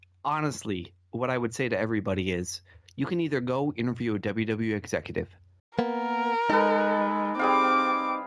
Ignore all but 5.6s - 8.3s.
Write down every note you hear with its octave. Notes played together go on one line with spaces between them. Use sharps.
A#3 B3 A#4
G#3 D#4 A4 B4
G3 C4 G#4 F5 D6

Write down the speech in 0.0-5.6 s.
honestly, what I would say to everybody is, you can either go interview a WWE executive,